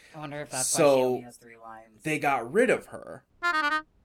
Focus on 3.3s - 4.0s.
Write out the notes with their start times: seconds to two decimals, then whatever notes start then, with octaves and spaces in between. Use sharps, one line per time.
3.43 F4
3.53 D#4
3.62 D4
3.70 D#4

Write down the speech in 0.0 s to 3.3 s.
I wonder if that's why So, she only has three lines. They got rid of her.